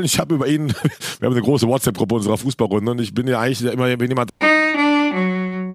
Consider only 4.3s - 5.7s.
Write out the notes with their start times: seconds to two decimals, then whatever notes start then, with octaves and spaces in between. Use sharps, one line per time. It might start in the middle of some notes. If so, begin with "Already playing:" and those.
4.41 D#4
4.75 D4
5.13 F#3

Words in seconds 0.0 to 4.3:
Ich habe über ihn, wir haben eine große WhatsApp-Gruppe unserer Fußballrunde und ich bin ja eigentlich immer, wenn jemand